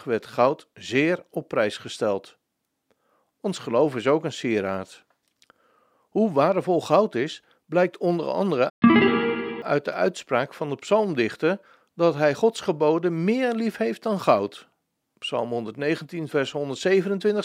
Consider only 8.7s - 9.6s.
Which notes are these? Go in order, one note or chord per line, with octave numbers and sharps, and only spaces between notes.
A#3
E4
G#4
G4
A#4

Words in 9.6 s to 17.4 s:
uit de uitspraak van de psalmdichter dat hij Gods geboden meer lief heeft dan goud. Psalm 119, vers 127